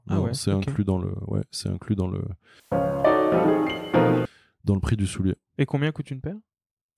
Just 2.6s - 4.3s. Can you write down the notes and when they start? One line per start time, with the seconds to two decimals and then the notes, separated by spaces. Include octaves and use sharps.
2.72 C#2 F3 C#4
3.04 D#4 F#4 A4 C#5 D5
3.32 F3 G3 C4 A4
3.45 D#3 G#4
3.67 C7 F#7
3.94 B2 D#3 F3 A3 C4 A#4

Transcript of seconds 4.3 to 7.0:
dans le prix du soulier. Et combien coûte une paire?